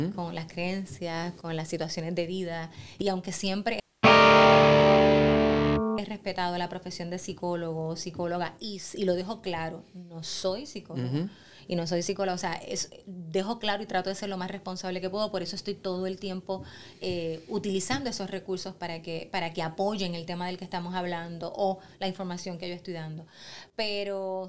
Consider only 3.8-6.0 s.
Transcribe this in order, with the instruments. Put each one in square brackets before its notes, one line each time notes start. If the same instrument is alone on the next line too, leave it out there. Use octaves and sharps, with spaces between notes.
[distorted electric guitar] D2 D#5 [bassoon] G3 [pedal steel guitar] A3 G4 A#4